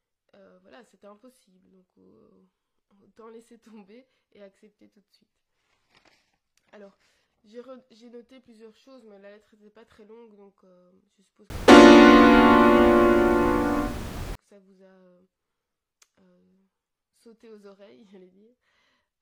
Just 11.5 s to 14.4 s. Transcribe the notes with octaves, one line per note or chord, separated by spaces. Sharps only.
A#3 B3 C#4 D4 F4 F#4